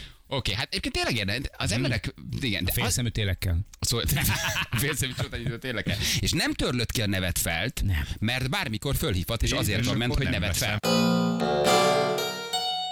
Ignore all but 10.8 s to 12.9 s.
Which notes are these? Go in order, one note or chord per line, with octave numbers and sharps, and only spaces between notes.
A#1 B4
D2
B1 D3 E4 G4 F5
A#4
F#5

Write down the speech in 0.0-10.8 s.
Oké, hát egyébként tényleg érdekes, az emberek, igen, de Félszemű. Szóval, tényleg kell. És nem törlött ki a nevet felt, Nem. mert bármikor fölhívhat, és azért van ment, hogy nem nevet fel.